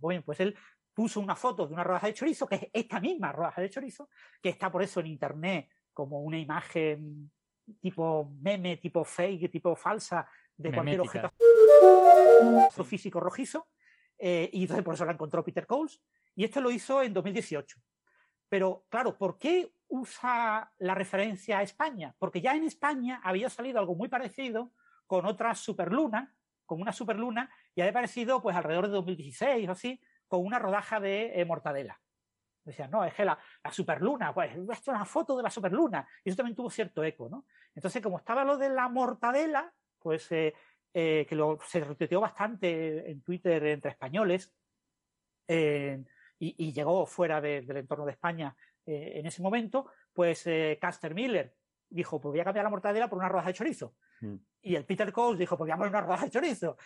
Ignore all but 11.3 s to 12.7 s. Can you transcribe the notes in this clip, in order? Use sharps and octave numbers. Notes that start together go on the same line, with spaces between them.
A#4
A4
D5
F#4
F5
D#5
A#4
A#3
G5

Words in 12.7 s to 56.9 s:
astrofísico rojizo. Eh, y entonces por eso la encontró Peter Coles. Y esto lo hizo en 2018. Pero claro, ¿por qué usa la referencia a España? Porque ya en España había salido algo muy parecido con otra superluna, con una superluna, y había aparecido pues alrededor de 2016 o así, con una rodaja de eh, mortadela. Decían, no, es que la, la superluna, pues esto es una foto de la superluna. Y eso también tuvo cierto eco, ¿no? Entonces, como estaba lo de la mortadela, pues eh, eh, que lo, se retuiteó bastante en Twitter entre españoles, eh, y, y llegó fuera de- del entorno de España eh, en ese momento, pues eh, Caster Miller dijo, pues voy a cambiar la mortadela por una rodaja de chorizo. Y el Peter Coles dijo, pues voy a una rodaja de chorizo.